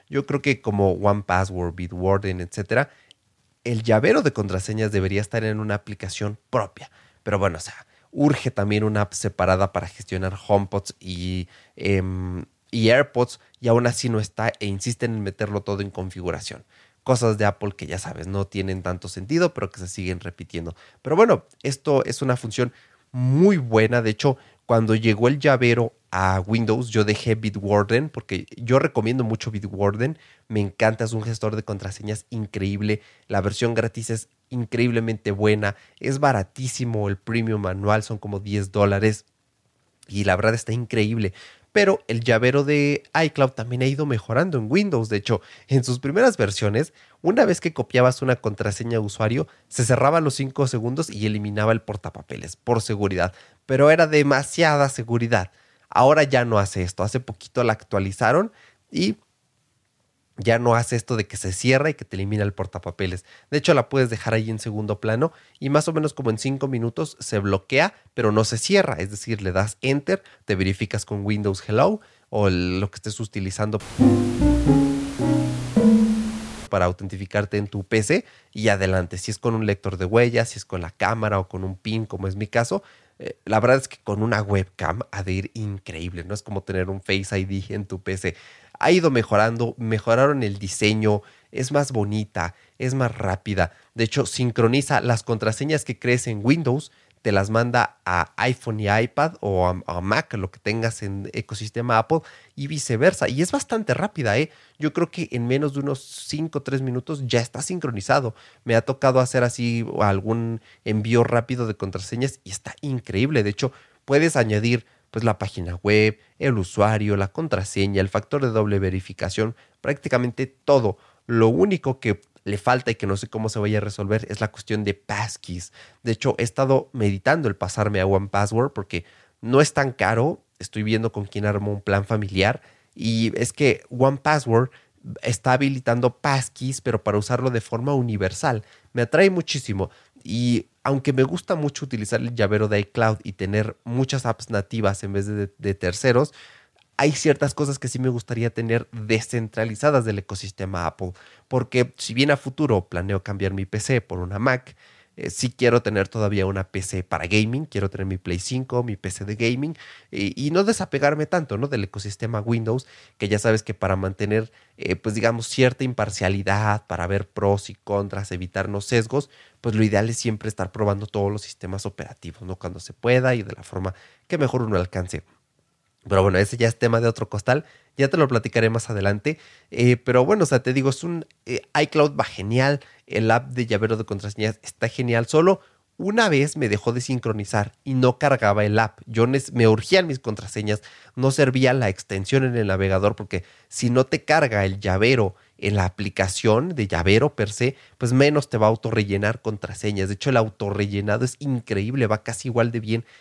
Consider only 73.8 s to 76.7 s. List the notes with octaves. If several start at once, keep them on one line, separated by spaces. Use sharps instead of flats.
G#2 C3 B3 C4 D4 F4
A#1 D4
D3 C4 C#4 G#4
B2 C#4 D#4
G#3 A3 A#4 B4